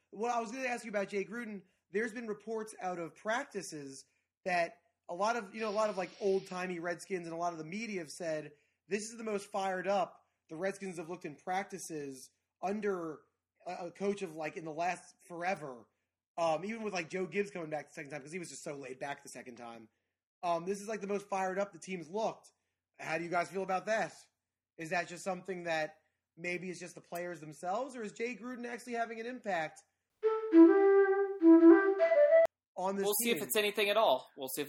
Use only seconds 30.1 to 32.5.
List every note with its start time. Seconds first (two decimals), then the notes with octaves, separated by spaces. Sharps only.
30.24 A4
30.52 E4
30.67 G4
31.41 E4
31.60 E4
31.70 G4
32.00 E5
32.15 D5
32.29 E5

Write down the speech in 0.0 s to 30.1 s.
What I was going to ask you about Jay Gruden, there's been reports out of practices that a lot of you know a lot of like old timey Redskins and a lot of the media have said this is the most fired up the Redskins have looked in practices under a coach of like in the last forever. Um, even with like Joe Gibbs coming back the second time because he was just so laid back the second time. Um, this is like the most fired up the team's looked. How do you guys feel about that? Is that just something that maybe it's just the players themselves, or is Jay Gruden actually having an impact